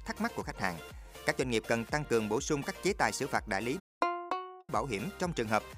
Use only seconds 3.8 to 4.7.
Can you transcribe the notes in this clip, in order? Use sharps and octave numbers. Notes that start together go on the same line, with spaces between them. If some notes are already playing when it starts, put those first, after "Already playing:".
F4
F#4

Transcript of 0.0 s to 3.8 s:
thắc mắc của khách hàng. Các doanh nghiệp cần tăng cường bổ sung các chế tài xử phạt đại lý